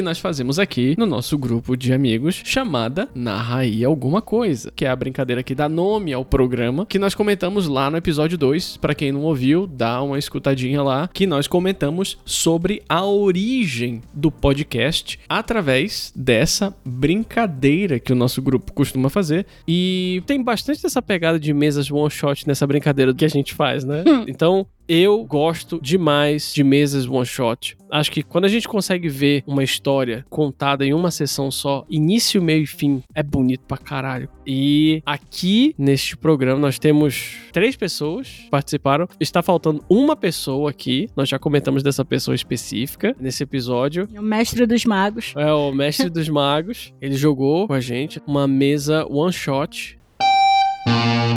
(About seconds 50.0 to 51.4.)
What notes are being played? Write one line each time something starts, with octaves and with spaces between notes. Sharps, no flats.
G5
A#2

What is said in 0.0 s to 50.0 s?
nós fazemos aqui no nosso grupo de amigos chamada Narra aí alguma coisa, que é a brincadeira que dá nome ao programa que nós comentamos lá no episódio 2. Para quem não ouviu, dá uma escutadinha lá que nós comentamos sobre a origem do podcast através dessa brincadeira que o nosso grupo costuma fazer. E tem bastante dessa pegada de mesas one shot nessa brincadeira que a gente faz, né? Então, eu gosto demais de mesas one shot. Acho que quando a gente consegue ver uma história contada em uma sessão só, início, meio e fim, é bonito pra caralho. E aqui neste programa nós temos três pessoas que participaram. Está faltando uma pessoa aqui. Nós já comentamos dessa pessoa específica nesse episódio. O mestre dos magos. É o mestre dos magos. Ele jogou com a gente uma mesa one shot.